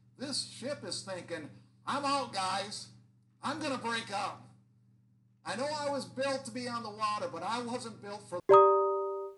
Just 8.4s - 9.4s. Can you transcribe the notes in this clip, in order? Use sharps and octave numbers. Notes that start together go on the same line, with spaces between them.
G4 D5 A#5 D#6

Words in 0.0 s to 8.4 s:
This ship is thinking, I'm out, guys. I'm going to break up. I know I was built to be on the water, but I wasn't built for